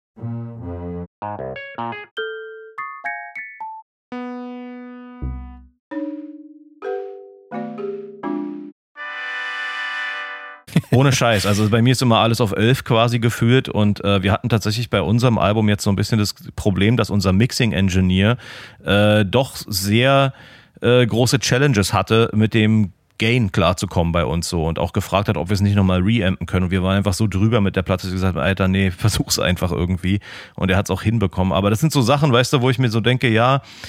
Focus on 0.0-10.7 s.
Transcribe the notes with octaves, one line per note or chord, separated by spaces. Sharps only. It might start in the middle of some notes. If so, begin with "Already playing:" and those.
A#2
F2
G#2
C2
C#5
A#2
G#4
A4 F6 G6 G7
C#6 D#6 A6 C7
F5 G#5 G6 G#6 A#6 C#7
A6 B6 C#7
A5
B3
C2
D4 D#4 C#5
G4 A4 B4 F#5
D#3 A3 B3 F#4 D5
G4 G#4
F3 G#3 C4 D4 F4 F#4
B3 C4 D4 B4 D5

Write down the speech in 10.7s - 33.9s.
ohne Scheiß, also bei mir ist immer alles auf 11 quasi gefühlt und äh, wir hatten tatsächlich bei unserem Album jetzt so ein bisschen das Problem, dass unser Mixing Engineer äh, doch sehr äh, große Challenges hatte, mit dem Gain klarzukommen bei uns so und auch gefragt hat, ob wir es nicht nochmal reampen können. Und wir waren einfach so drüber mit der Platte, dass wir gesagt haben, Alter, nee, versuch's einfach irgendwie. Und er hat es auch hinbekommen. Aber das sind so Sachen, weißt du, wo ich mir so denke, ja,